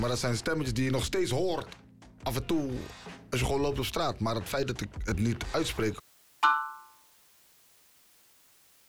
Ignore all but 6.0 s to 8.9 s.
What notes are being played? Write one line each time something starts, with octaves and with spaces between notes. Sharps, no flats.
A5 C6 D6 E6 F#6